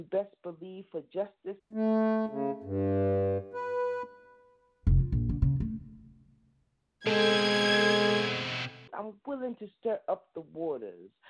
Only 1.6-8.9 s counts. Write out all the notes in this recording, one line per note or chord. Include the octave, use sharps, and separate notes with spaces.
A3
C#3
G2
B4
F1
F4
A#1
D3
C#3
A3
B2 G#3 C4 A4 G#6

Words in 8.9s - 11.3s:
I'm willing to stir up the waters.